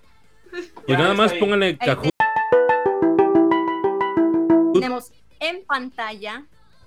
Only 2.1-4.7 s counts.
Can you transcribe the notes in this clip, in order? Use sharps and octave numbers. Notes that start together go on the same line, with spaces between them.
A5
A5
B4
A5
G4
E4
G4
E4
B5
B5
G4
B5
E4
E4
E4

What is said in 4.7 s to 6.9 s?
tenemos en pantalla